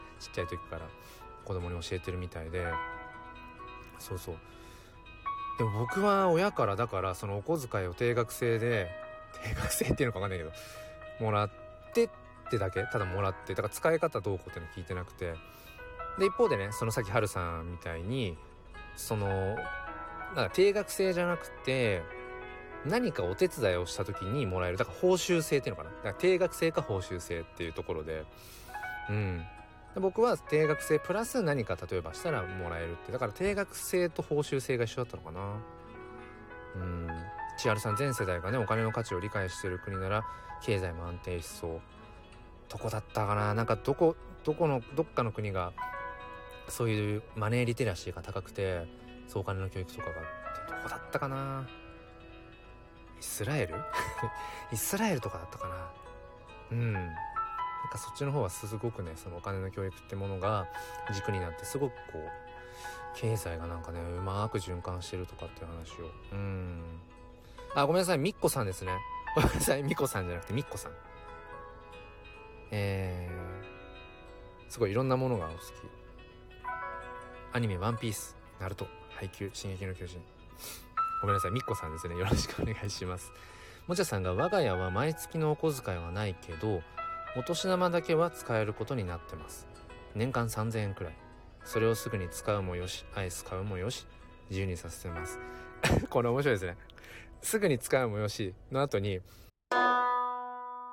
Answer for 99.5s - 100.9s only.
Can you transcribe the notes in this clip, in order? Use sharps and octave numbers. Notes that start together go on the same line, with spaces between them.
B3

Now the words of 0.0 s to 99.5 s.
ちっちゃい時から子供に教えてるみたいで、そうそう。でも僕は親からだからそのお小遣いを定額制で、定額制っていうのかわかんないけど、もらってってだけ？ただもらって。だから使い方どうこうっていうの聞いてなくて。で一方でねそのさっきハルさんみたいにそのなんか定額制じゃなくて何かお手伝いをした時にもらえるだから報酬制っていうのかな。だから定額制か報酬制っていうところで。うん。で僕は定額制プラス何か例えばしたらもらえるって。だから定額制と報酬制が一緒だったのかな。うん。千春さん全世代がねお金の価値を理解している国なら経済も安定しそう。どこだったかな。なんかどこどこのどっかの国がそういうマネーリテラシーが高くてそうお金の教育とかがどこだったかな？イスラエル？イスラエルとかだったかな？うん。なんかそっちの方はすごくねそのお金の教育ってものが軸になってすごくこう経済がなんかねうまく循環してるとかっていう話を。うん。あごめんなさい。みっこさんですね。ごめんなさい。みこさんじゃなくてみっこさん。えー、すごいいろんなものがお好き。アニメ「ワンピースナルト配給進撃の巨人。ごめんなさいみっこさんですね。よろしくお願いします。もちゃさんが我が家は毎月のお小遣いはないけどお年玉だけは使えることになってます。年間3000円くらい。それをすぐに使うもよしアイス買うもよし自由にさせてます。これ面白いですね。すぐに使うもよしの後に